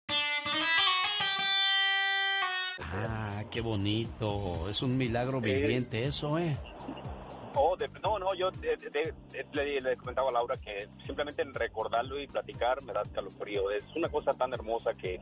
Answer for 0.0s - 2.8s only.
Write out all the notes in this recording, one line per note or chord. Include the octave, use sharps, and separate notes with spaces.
D4
D4
D#4
E4
G4
F#4
G#4
G4
G4
F#4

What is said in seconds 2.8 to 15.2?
usted. Ah, qué bonito. Es un milagro Sí. viviente eso, ¿eh? Oh, de- no, no, yo de- le, le comentaba a Laura que simplemente en recordarlo y platicar me da escalofrío. Es una cosa tan hermosa que,